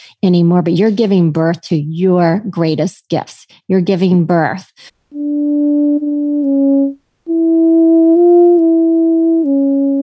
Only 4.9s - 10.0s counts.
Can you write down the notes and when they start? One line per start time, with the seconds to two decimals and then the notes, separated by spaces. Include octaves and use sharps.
5.14 D4
6.00 D4
6.43 C#4
7.29 E4
8.15 F4
8.58 E4
9.45 C#4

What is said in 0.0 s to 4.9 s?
anymore, but you're giving birth to your greatest gifts. You're giving birth